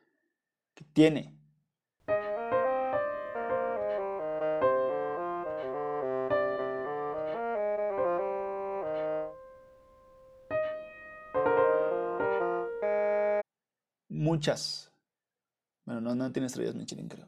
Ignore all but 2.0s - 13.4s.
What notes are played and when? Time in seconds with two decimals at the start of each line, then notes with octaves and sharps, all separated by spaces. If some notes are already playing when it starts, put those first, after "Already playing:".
2.08 G#3 D#5
2.37 A#3
2.52 C5
2.65 C4
2.93 D5
3.35 A#3
3.50 C5
3.77 G#3
3.98 G3
4.19 D#3
4.40 D#3
4.61 C3 C5
4.90 D3
5.18 F3
5.46 D#3
5.63 C3
5.74 D3
6.02 C3
6.30 C3 D5
6.58 C3
6.86 D3
7.14 D#3
7.36 A#3
7.56 G#3
7.77 G#3
7.91 G3
7.98 C5
8.05 F3
8.19 G3
8.83 D#3
10.51 D#5
11.34 D3 C5
11.46 A#4
11.57 C5
11.63 D#3
11.91 F3
12.19 G3 A#4
12.40 F3
12.82 G#3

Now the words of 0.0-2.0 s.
que tiene